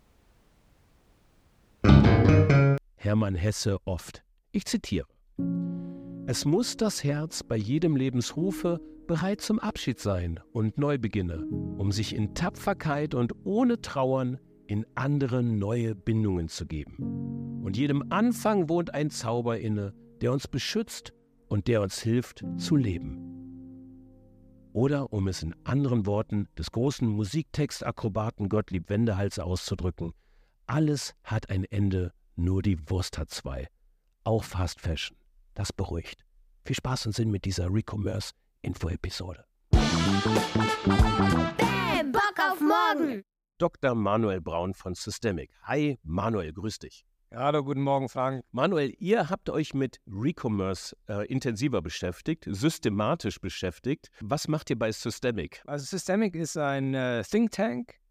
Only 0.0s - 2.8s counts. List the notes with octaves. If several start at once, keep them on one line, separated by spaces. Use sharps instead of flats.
C#2 G2
B1 F#2 A2
G2 D#3
C#3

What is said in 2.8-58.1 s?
Hermann Hesse oft. Ich zitiere. Es muss das Herz bei jedem Lebensrufe bereit zum Abschied sein und Neubeginne, um sich in Tapferkeit und ohne Trauern in andere neue Bindungen zu geben. Und jedem Anfang wohnt ein Zauber inne, der uns beschützt und der uns hilft zu leben. Oder um es in anderen Worten des großen Musiktextakrobaten Gottlieb Wendehals auszudrücken, alles hat ein Ende, nur die Wurst hat zwei. Auch Fast Fashion. Das beruhigt. Viel Spaß und Sinn mit dieser Recommerce-Info-Episode. Bam, Bock auf morgen. Dr. Manuel Braun von Systemic. Hi, Manuel, grüß dich. Hallo, guten Morgen, Frank. Manuel, ihr habt euch mit Recommerce äh, intensiver beschäftigt, systematisch beschäftigt. Was macht ihr bei Systemic? Also Systemic ist ein äh, Think Tank